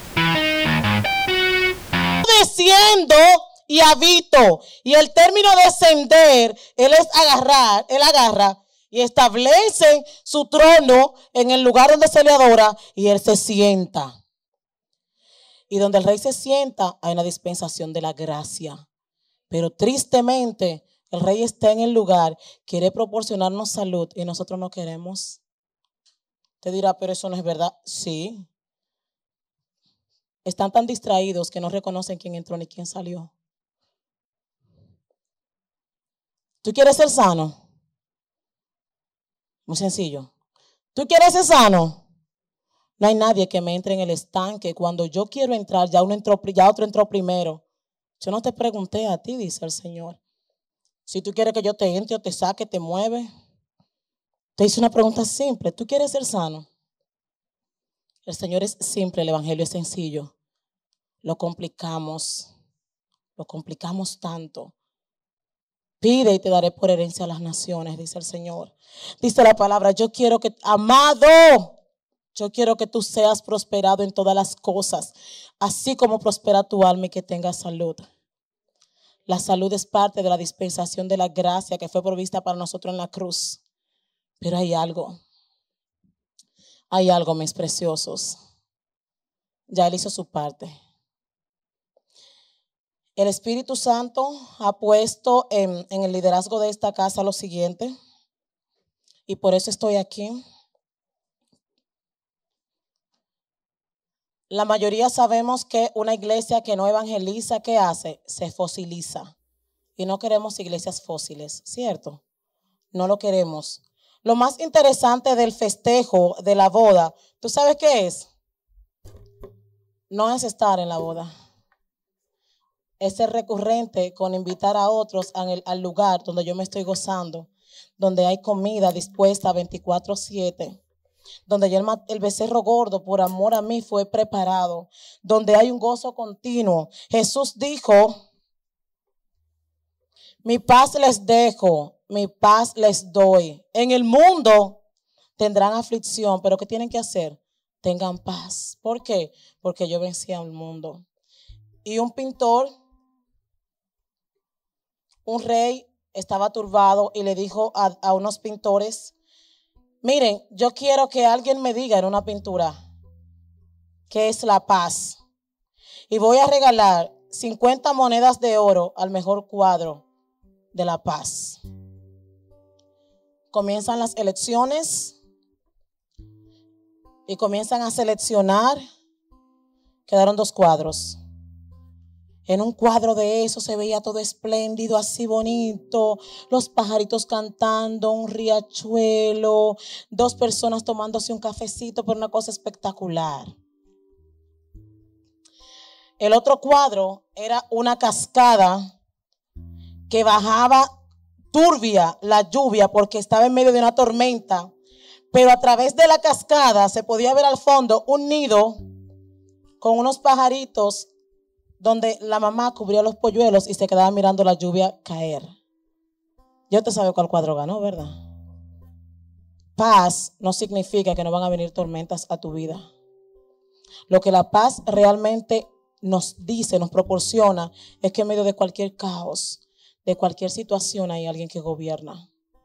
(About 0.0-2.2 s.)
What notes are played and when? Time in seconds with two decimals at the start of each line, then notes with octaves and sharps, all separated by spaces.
0.17 E3
0.35 D#4
0.65 D#2
0.84 G#2
1.06 G5
1.28 F#4
1.93 F2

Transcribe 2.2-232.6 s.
desciendo y habito. Y el término descender, Él es agarrar, Él agarra y establece su trono en el lugar donde se le adora y él se sienta. Y donde el rey se sienta hay una dispensación de la gracia. Pero tristemente el rey está en el lugar, quiere proporcionarnos salud y nosotros no queremos. Te dirá, pero eso no es verdad. Sí. Están tan distraídos que no reconocen quién entró ni quién salió. ¿Tú quieres ser sano? Muy sencillo. ¿Tú quieres ser sano? No hay nadie que me entre en el estanque. Cuando yo quiero entrar, ya, uno entró, ya otro entró primero. Yo no te pregunté a ti, dice el Señor. Si tú quieres que yo te entre o te saque, te mueve. Te hice una pregunta simple. ¿Tú quieres ser sano? El Señor es simple, el Evangelio es sencillo. Lo complicamos. Lo complicamos tanto. Pide y te daré por herencia a las naciones, dice el Señor. Dice la palabra, yo quiero que, amado, yo quiero que tú seas prosperado en todas las cosas, así como prospera tu alma y que tengas salud. La salud es parte de la dispensación de la gracia que fue provista para nosotros en la cruz. Pero hay algo. Hay algo, mis preciosos. Ya Él hizo su parte. El Espíritu Santo ha puesto en, en, el liderazgo de esta casa lo siguiente, y por eso estoy aquí. La mayoría sabemos que una iglesia que no evangeliza, ¿qué hace? Se fosiliza. Y no queremos iglesias fósiles, ¿cierto? No lo queremos. Lo más interesante del festejo, de la boda, ¿tú sabes qué es? No es estar en la boda. Es ser recurrente con invitar a otros al, al lugar donde yo me estoy gozando, donde hay comida dispuesta 24/7 donde ya el, becerro gordo por amor a mí fue preparado, donde hay un gozo continuo. Jesús dijo, mi paz les dejo, mi paz les doy. En el mundo tendrán aflicción, pero ¿qué tienen que hacer? Tengan paz. ¿Por qué? Porque yo vencí al mundo. Y un pintor, un rey, estaba turbado y le dijo a, a unos pintores, Miren, yo quiero que alguien me diga en una pintura qué es la paz. Y voy a regalar 50 monedas de oro al mejor cuadro de la paz. Comienzan las elecciones y comienzan a seleccionar. Quedaron dos cuadros. En un cuadro de eso se veía todo espléndido, así bonito, los pajaritos cantando, un riachuelo, dos personas tomándose un cafecito, por una cosa espectacular. El otro cuadro era una cascada que bajaba turbia la lluvia porque estaba en medio de una tormenta, pero a través de la cascada se podía ver al fondo un nido con unos pajaritos donde la mamá cubría los polluelos y se quedaba mirando la lluvia caer. Yo te sabe cuál cuadro ganó, ¿verdad? Paz no significa que no van a venir tormentas a tu vida. Lo que la paz realmente nos dice, nos proporciona, es que en medio de cualquier caos, de cualquier situación hay alguien que gobierna.